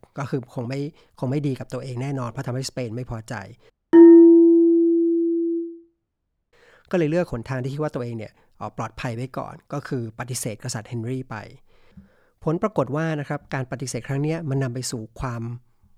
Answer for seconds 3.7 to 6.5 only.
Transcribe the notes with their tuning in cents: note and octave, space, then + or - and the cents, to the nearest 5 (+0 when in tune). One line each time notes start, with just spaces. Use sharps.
E4 +30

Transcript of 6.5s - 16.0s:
ก็เลยเลือกหนทางที่คิดว่าตัวเองเนี่ยปลอดภัยไว้ก่อน ก็คือปฏิเสธกษัตริย์เฮนรี่ไปผลปรากฏว่านะครับการปฏิเสธครั้งนี้มันนำไปสู่ความ